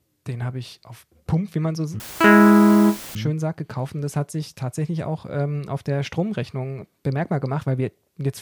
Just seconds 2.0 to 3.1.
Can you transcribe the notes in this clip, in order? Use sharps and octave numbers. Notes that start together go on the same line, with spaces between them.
G#3 E4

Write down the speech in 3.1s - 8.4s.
schön sagt, gekauft. Und das hat sich tatsächlich auch ähm, auf der Stromrechnung bemerkbar gemacht, weil wir jetzt